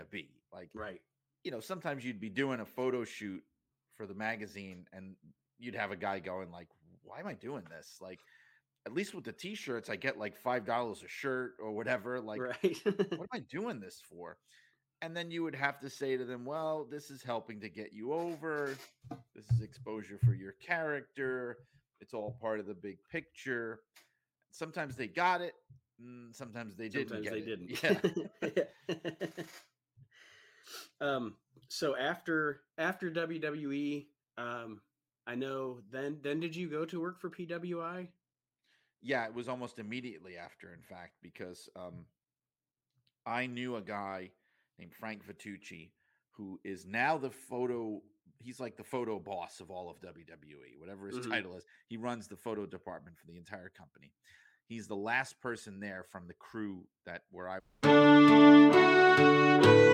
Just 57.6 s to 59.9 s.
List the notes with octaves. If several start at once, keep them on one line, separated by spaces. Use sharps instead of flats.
D3 D4
A3
E4 F#4
D3
A2 B4